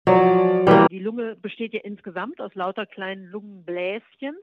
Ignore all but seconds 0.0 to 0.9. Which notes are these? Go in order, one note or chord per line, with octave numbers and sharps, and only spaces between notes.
F3 F#3 C#5 D5
E2 E3 G3 A#3 B4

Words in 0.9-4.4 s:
Die Lunge besteht ja insgesamt aus lauter kleinen Lungenbläschen.